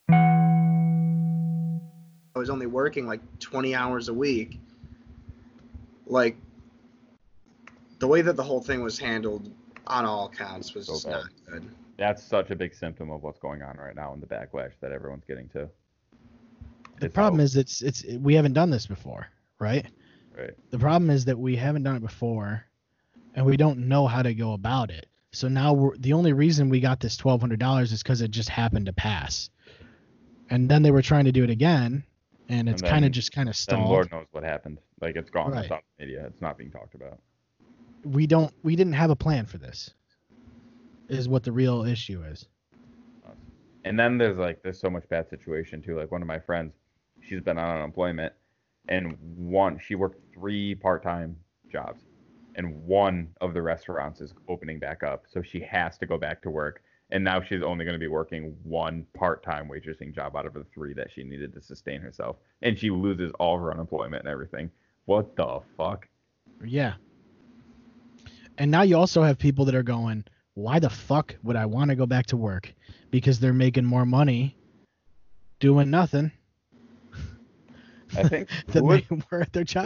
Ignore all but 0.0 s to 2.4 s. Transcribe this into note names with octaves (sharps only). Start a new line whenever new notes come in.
E3 F#5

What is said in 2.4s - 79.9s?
was only working like 20 hours a week. Like the way that the whole thing was handled on all accounts was So not good. That's such a big symptom of what's going on right now and the backlash that everyone's getting to. The It's problem is, it's it's we haven't done this before, right? right. The problem is that we haven't done it before and we don't know how to go about it. So now we're, the only reason we got this $1200 is cuz it just happened to pass. And then they were trying to do it again and it's kind of just kind of stalled. Lord knows what happened. Like it's gone. Right. It's on media. It's not being talked about. we don't we didn't have a plan for this. Is what the real issue is. And then there's like there's so much bad situation too. Like one of my friends, she's been on unemployment, and one she worked three part-time jobs, and one of the restaurants is opening back up, so she has to go back to work. And now she's only going to be working one part-time waitressing job out of the three that she needed to sustain herself, and she loses all her unemployment and everything. What the fuck? Yeah. And now you also have people that are going, why the fuck would I want to go back to work? Because they're making more money doing nothing I think than was- they were at their job.